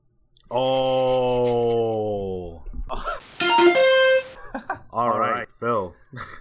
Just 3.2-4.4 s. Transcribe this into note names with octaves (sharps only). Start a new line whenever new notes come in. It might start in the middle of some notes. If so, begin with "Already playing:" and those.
F4
A#5
F4
F5
C5